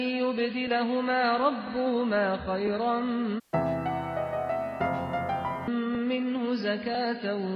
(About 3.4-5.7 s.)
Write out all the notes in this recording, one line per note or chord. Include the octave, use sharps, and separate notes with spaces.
E2 C3 E3 E5
F#5
D#5
D#5
E5
F#1 F2 C3 F5
F5
G5
B5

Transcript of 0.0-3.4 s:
يبدلهما ربهما خيرا